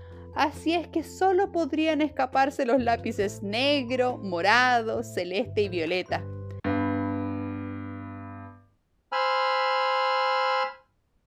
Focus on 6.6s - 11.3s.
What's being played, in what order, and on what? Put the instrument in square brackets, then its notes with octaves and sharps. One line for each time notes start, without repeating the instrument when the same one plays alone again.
[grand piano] G2 B3
[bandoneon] C5 G#5 B5 E6 F6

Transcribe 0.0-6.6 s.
Así es que solo podrían escaparse los lápices negro, morado, celeste y violeta.